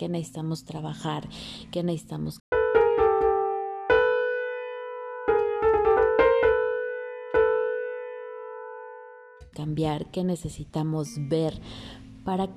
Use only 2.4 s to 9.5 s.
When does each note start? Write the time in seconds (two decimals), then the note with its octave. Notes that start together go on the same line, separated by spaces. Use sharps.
2.52 A4 B4
2.75 G#4 A#4
2.98 G4 A4
3.21 G4 A4
3.90 A4 B4
5.28 G#4 A#4
5.62 A4
5.74 G#4
5.85 G4 A4
5.96 A4 B4
6.19 A#4 C5
6.43 A4 B4
7.34 A4 B4